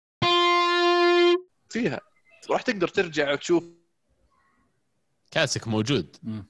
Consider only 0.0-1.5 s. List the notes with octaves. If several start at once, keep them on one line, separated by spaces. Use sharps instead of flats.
F4